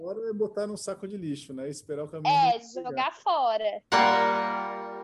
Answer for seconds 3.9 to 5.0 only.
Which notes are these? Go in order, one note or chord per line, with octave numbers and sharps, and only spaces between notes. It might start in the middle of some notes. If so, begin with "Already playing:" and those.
G3 A#3 F4 A#4 F#5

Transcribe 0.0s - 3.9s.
Fora é botar num saco de lixo, né? Esperar o caminho. É, jogar fora.